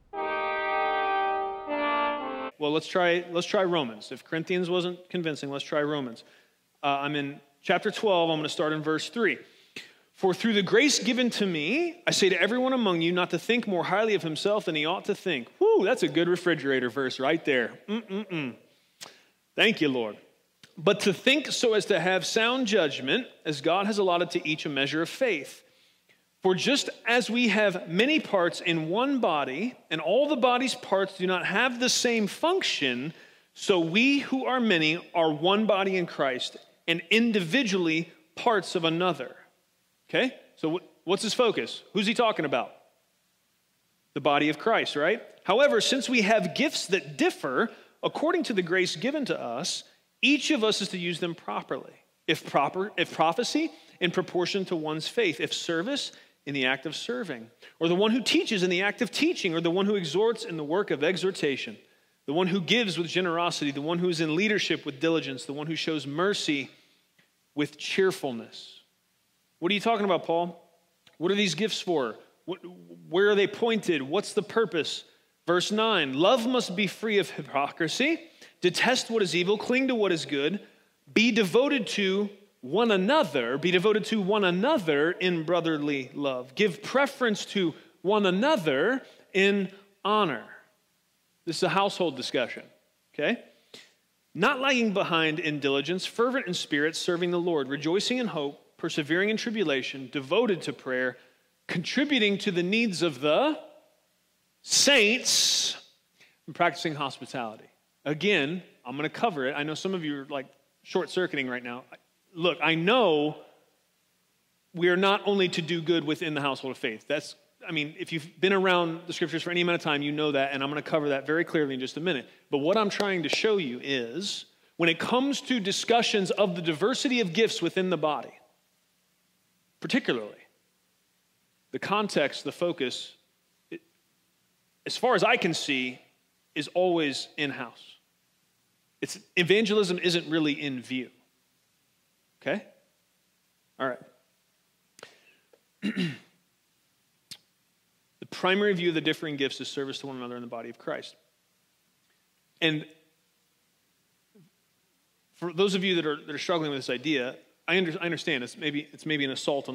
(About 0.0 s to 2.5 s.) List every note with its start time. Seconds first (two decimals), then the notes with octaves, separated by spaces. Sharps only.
0.14 A#2 F3 A3 D#4 G4
0.65 D3 F3 A3
1.17 A2 G3
1.68 A#2 A3 A#3 D4
2.19 C3 A3 C4